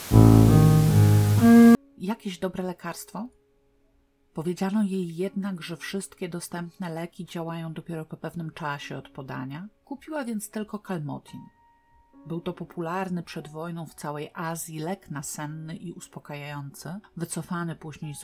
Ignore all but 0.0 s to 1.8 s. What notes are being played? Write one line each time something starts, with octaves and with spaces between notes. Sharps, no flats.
A1
D#3
G#2
A#3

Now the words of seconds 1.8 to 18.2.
jakieś dobre lekarstwo. Powiedziano jej jednak, że wszystkie dostępne leki działają dopiero po pewnym czasie od podania. Kupiła więc tylko kalmotin. Był to popularny przed wojną w całej Azji lek nasenny i uspokajający, wycofany później z